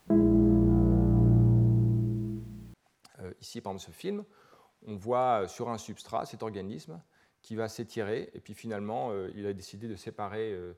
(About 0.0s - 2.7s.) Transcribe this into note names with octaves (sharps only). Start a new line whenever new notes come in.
A#1 G#3 E4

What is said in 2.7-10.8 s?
euh, ici, par exemple, ce film, on voit sur un substrat cet organisme qui va s'étirer, et puis finalement, il a décidé de séparer